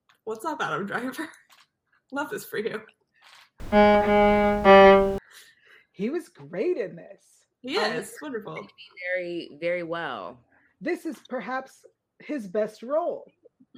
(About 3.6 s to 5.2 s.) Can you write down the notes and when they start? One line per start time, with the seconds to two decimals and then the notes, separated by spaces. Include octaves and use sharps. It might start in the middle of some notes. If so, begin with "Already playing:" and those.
3.73 G#3
4.04 G#3
4.65 G3